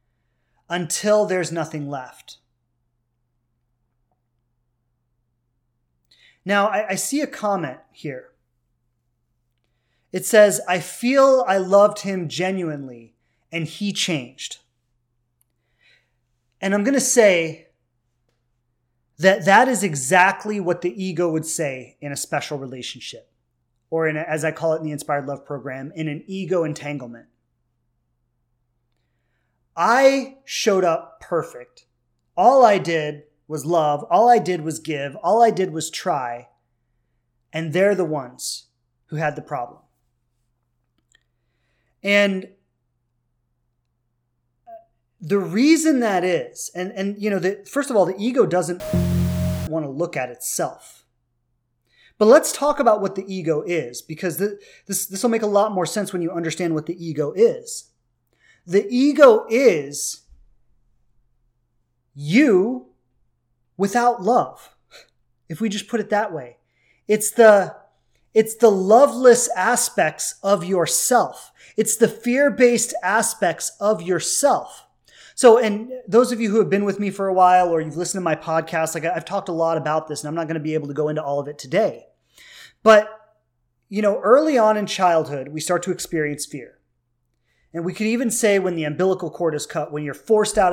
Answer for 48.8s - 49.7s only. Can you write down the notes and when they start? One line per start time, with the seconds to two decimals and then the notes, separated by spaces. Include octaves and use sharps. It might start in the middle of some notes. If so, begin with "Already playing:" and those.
Already playing: D#5
48.93 F2 C3 F3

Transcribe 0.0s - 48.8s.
until there's nothing left. Now, I, I, see a comment here. It says, I feel I loved him genuinely and he changed. And I'm going to say, that that is exactly what the ego would say in a special relationship or in a, as I call it in the inspired love program in an ego entanglement. I showed up perfect. All I did was love, all I did was give, all I did was try, and they're the ones who had the problem. And uh, the reason that is, and, and you know, the, first of all, the ego doesn't